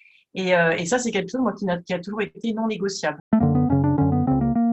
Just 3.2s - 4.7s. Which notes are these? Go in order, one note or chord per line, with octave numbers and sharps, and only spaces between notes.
A3
F#2 D3 A#3
B3
F#2 C#3 C#4
D4
F#2 D3 C#4
B3
C#2 C#3 C4
A#3
A#3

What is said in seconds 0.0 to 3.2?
Et, et, ça, c'est quelque chose moi qui a, qui a, toujours été non négociable.